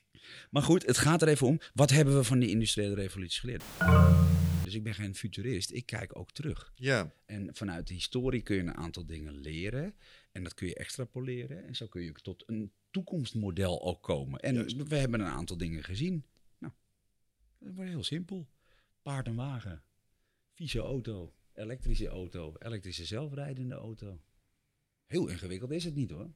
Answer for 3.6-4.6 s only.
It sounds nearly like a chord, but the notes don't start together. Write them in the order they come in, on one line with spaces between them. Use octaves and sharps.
F3 F2 B2 E3 D3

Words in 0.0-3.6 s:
Maar goed, het gaat er even om. Wat hebben we van die industriële revolutie geleerd?